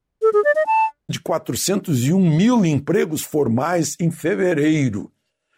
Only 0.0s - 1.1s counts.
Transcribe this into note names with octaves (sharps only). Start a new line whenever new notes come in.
A4
G#4
D5
D#5
A5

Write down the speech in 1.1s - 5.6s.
de 401 mil empregos formais em fevereiro.